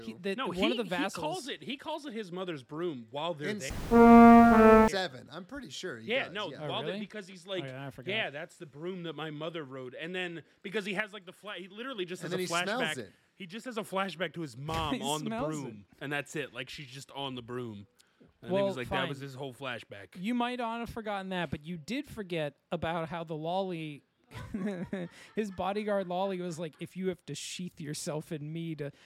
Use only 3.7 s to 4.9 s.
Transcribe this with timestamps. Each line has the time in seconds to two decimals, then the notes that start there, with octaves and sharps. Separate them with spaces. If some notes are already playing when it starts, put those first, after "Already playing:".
3.92 A#3
4.51 A3